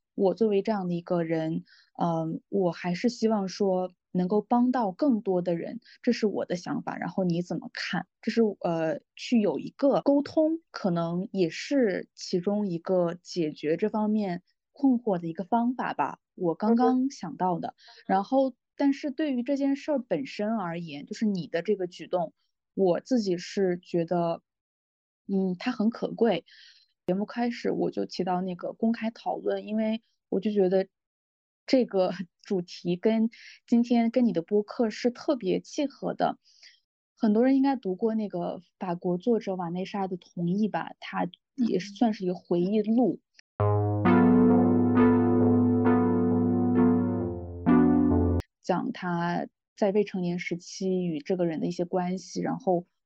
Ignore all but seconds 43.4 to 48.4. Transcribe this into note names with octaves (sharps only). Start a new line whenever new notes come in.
G#2
F#3 B3 F4 A4
G#2
F#3 B3 F4 A4
G#2
F#3 B3 F4 A4
G#2
F#3 B3 F4 A4
F2
F3 B3 D4 F#4
F2